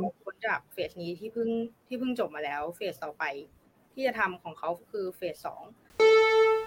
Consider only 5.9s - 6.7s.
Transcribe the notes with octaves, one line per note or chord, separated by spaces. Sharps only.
A4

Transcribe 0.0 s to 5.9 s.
พ้นจาก phase นี้ที่เพิ่ง ที่เพิ่งจบมาแล้ว phase ต่อไป ที่จะทำของเขาคือ phase สอง